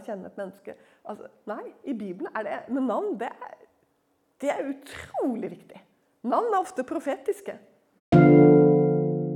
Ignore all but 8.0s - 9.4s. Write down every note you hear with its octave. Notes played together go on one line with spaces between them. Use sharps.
D3 F3 B3 F5